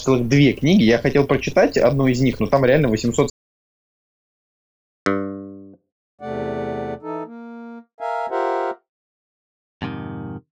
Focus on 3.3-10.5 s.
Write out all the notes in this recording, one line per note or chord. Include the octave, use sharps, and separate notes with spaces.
G2
E2 C3 A3 D5 F#5
E3 D#4 A4
A#3
A#4 E5 F5 G#5
F4 G4 A#4 C5 E5 F#5
F2 G#2 C3 D#3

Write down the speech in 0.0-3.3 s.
целых две книги. Я хотел прочитать одну из них, но там реально 800